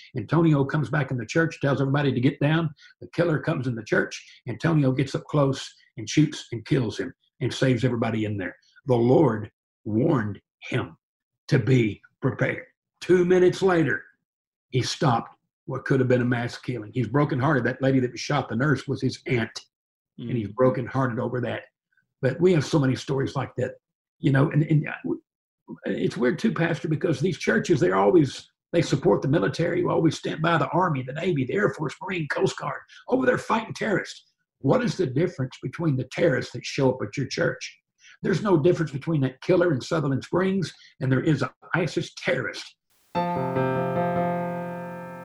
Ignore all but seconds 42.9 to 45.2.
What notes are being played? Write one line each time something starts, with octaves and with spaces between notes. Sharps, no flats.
F3 A5
C3
C3
F3
F3
F3